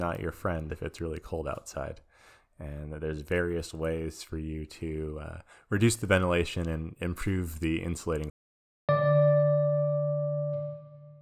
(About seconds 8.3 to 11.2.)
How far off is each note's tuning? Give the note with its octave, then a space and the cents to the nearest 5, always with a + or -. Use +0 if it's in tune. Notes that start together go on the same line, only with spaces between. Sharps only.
D3 +0 D5 +0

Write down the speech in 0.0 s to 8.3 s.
not your friend if it's really cold outside. And there's various ways for you to uh, reduce the ventilation and improve the insulating